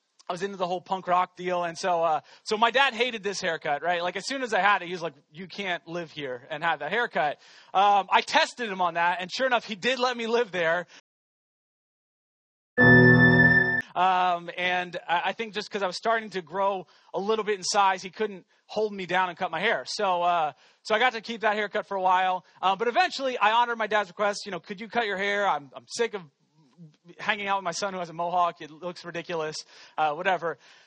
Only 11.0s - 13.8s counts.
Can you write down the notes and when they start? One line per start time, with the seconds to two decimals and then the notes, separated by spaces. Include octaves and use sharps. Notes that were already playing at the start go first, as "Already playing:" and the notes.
12.78 E1 B1 B3 A6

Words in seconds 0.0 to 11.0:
I was into the whole punk rock deal, and so uh, so my dad hated this haircut, right? Like as soon as I had it, he was like, "You can't live here and have that haircut." Um, I tested him on that, and sure enough, he did let me live there.